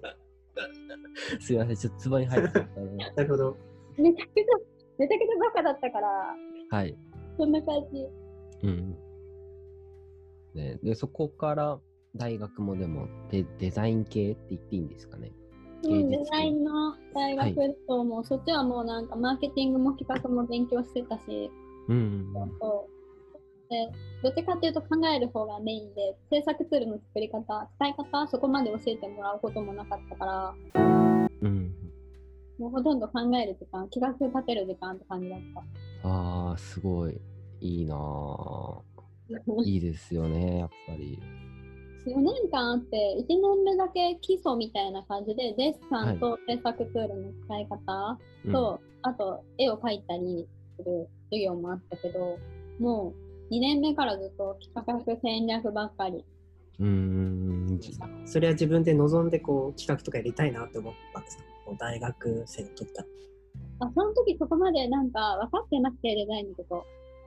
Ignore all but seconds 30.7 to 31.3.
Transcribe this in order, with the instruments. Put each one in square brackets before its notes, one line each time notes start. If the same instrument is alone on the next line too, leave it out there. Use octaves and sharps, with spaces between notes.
[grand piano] A2 E3 A3 F#4